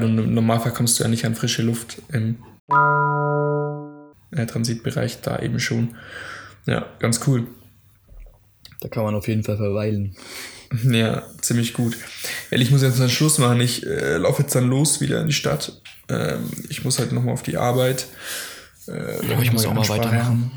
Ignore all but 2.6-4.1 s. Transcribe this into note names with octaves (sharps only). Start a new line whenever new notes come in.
D3 B5 D#6 F6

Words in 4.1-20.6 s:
äh, Transitbereich, da eben schon. Ja, ganz cool. Da kann man auf jeden Fall verweilen. Ja, ziemlich gut. Ich muss jetzt einen Schluss machen. Ich äh, laufe jetzt dann los wieder in die Stadt. Ähm, ich muss halt nochmal auf die Arbeit. Äh, ja, ich muss auch mal weitermachen.